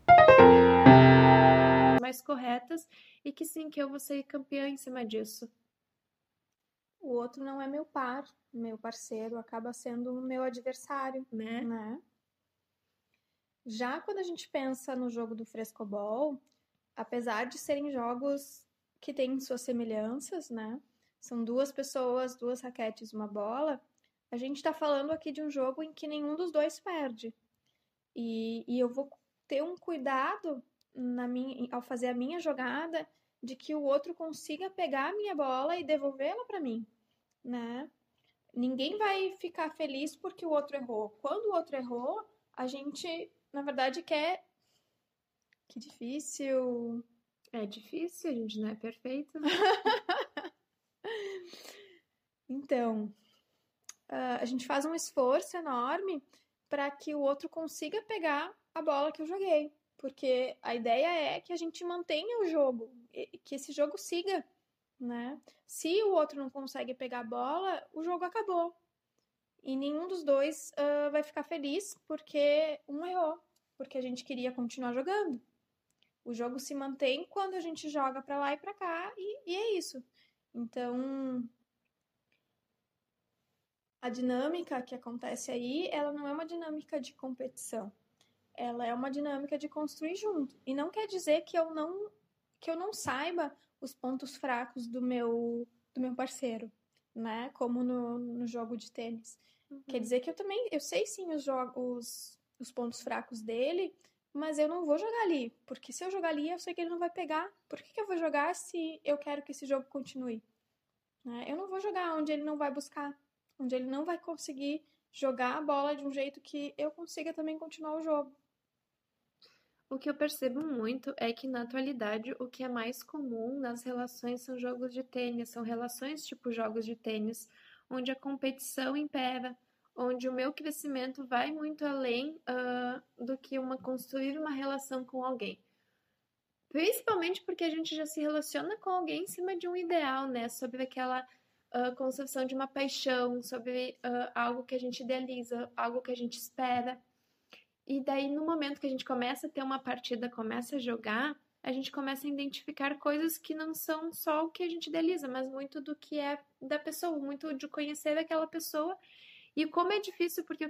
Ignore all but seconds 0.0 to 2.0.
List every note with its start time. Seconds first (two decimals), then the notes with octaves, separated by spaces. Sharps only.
0.09 F5
0.18 D#5
0.28 C5
0.38 F2 A#4
0.86 C3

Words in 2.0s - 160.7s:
mais corretas e que sim, que eu vou ser campeã em cima disso. O outro não é meu par, meu parceiro, acaba sendo o meu adversário, né? né? Já quando a gente pensa no jogo do frescobol, apesar de serem jogos que têm suas semelhanças, né? São duas pessoas, duas raquetes, uma bola. A gente está falando aqui de um jogo em que nenhum dos dois perde. E, e eu vou ter um cuidado na minha, ao fazer a minha jogada de que o outro consiga pegar a minha bola e devolvê-la para mim, né? Ninguém vai ficar feliz porque o outro errou. Quando o outro errou, a gente na verdade, quer. Que difícil. É difícil, a gente não é perfeito. Né? então, uh, a gente faz um esforço enorme para que o outro consiga pegar a bola que eu joguei. Porque a ideia é que a gente mantenha o jogo, que esse jogo siga, né? Se o outro não consegue pegar a bola, o jogo acabou. E nenhum dos dois uh, vai ficar feliz porque um errou, porque a gente queria continuar jogando. O jogo se mantém quando a gente joga para lá e para cá e, e é isso. Então, a dinâmica que acontece aí, ela não é uma dinâmica de competição. Ela é uma dinâmica de construir junto. E não quer dizer que eu não que eu não saiba os pontos fracos do meu do meu parceiro né? Como no, no jogo de tênis. Uhum. Quer dizer que eu também, eu sei sim os jogos, os pontos fracos dele, mas eu não vou jogar ali, porque se eu jogar ali, eu sei que ele não vai pegar. Por que, que eu vou jogar se eu quero que esse jogo continue? Né? Eu não vou jogar onde ele não vai buscar, onde ele não vai conseguir jogar a bola de um jeito que eu consiga também continuar o jogo. O que eu percebo muito é que na atualidade o que é mais comum nas relações são jogos de tênis, são relações tipo jogos de tênis, onde a competição impera, onde o meu crescimento vai muito além uh, do que uma construir uma relação com alguém. Principalmente porque a gente já se relaciona com alguém em cima de um ideal, né? Sobre aquela uh, construção de uma paixão, sobre uh, algo que a gente idealiza, algo que a gente espera. e daí, no momento que a gente começa a ter uma partida, começa a jogar, a gente começa a identificar coisas que não são só o que a gente idealiza, mas muito do que é da pessoa, muito de conhecer aquela pessoa. E como é difícil, porque eu